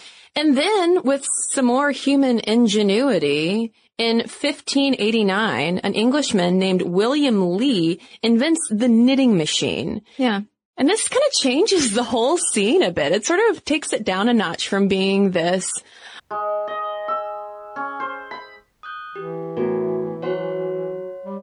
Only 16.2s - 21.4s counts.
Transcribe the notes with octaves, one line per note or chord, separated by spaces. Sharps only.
G#3
D#5
E6
C#4
C5
B5
D#6 F#6 G6
E3 G4
A2 B3 F#4 A#4
F#3 F#4 C5 C#5 F#5 C6
G3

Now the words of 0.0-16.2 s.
And then with some more human ingenuity, in 1589, an Englishman named William Lee invents the knitting machine. Yeah. And this kind of changes the whole scene a bit. It sort of takes it down a notch from being this